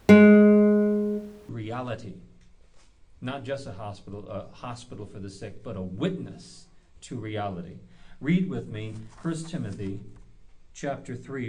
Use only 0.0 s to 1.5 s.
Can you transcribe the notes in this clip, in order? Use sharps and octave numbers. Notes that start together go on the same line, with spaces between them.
G#3